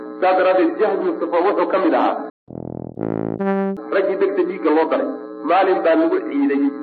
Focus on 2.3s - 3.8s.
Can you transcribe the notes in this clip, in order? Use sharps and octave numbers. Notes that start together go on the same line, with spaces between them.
E1
A1
G3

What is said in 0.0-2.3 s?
Saas daraaddeed jahm ibnu wuxuu ka mid ahaa